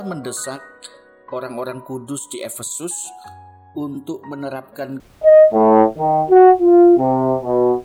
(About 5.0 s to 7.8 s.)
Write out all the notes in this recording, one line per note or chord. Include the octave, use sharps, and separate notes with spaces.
D#5
A2
D#3
F#4
F4
C3
B2